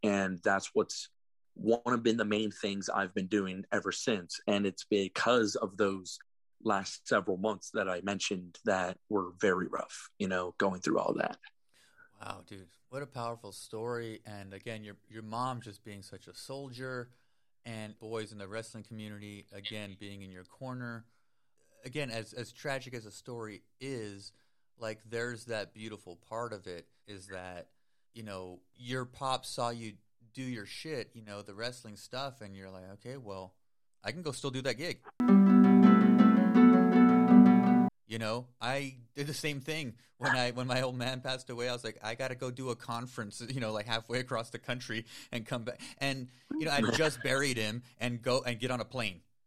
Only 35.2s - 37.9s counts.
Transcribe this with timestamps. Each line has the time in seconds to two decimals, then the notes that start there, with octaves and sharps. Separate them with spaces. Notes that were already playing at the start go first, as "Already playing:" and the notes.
Already playing: B3 E4
35.28 G3
35.46 B3 E4
35.64 B2
35.83 A3 C4 E4 B4
36.01 B2
36.18 A3 C4 E4 B4
36.37 F#3
36.54 B3 F#4 A4
36.73 F#3
36.92 B3 F#4 A4
37.09 B2
37.28 G3 B3
37.46 B2
37.63 G3 B3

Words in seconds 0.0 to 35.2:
And that's what's one of been the main things I've been doing ever since. And it's because of those last several months that I mentioned that were very rough, you know, going through all that. Wow, dude. What a powerful story. And again, your your mom just being such a soldier, and boys in the wrestling community again being in your corner. Again as as tragic as a story is like there's that beautiful part of it is that you know your pop saw you do your shit you know the wrestling stuff and you're like okay well i can go still do that gig.